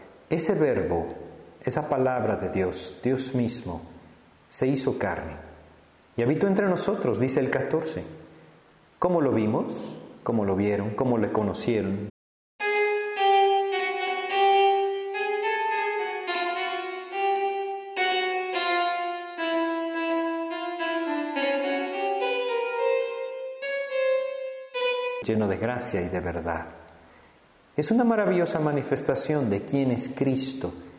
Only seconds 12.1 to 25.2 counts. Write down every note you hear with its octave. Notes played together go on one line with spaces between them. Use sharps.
G#4
G4
F#4
F#4
G4
G#4
A4
G#4
F#4
F4
F#4
G4
F#4
F4
E4
E4
F4
E4
D4
C#4
F#4
G4
B4
A#4
C5
C#5
C5
B4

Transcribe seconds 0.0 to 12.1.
Ese verbo, esa palabra de Dios, Dios mismo, se hizo carne y habitó entre nosotros, dice el 14. ¿Cómo lo vimos? ¿Cómo lo vieron? ¿Cómo le conocieron?